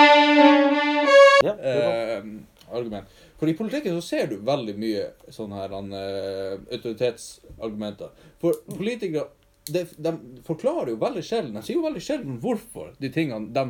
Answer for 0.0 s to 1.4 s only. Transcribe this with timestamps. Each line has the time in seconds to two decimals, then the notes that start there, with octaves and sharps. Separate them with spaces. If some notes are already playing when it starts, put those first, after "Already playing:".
Already playing: D4
0.38 C#4
0.73 D4
1.07 C#5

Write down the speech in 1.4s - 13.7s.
Ja. Ja, For i politikken så ser du veldig mye sånne her han, eh, autoritetsargumenter. For politikere de, de forklarer jo veldig sjelden De sier jo veldig sjelden hvorfor de tingene de